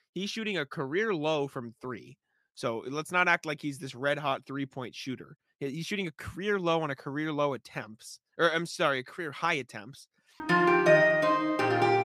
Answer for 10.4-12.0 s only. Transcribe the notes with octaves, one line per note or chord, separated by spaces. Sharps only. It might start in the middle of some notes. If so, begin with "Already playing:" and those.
Already playing: D#4
F3 F4
G4
D#3 D#5
D#4 C5
A#2 G4
F4
G4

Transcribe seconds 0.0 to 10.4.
He's shooting a career low from three. So let's not act like he's this red hot three point shooter. He's shooting a career low on a career low attempts, or I'm sorry, a career high attempts.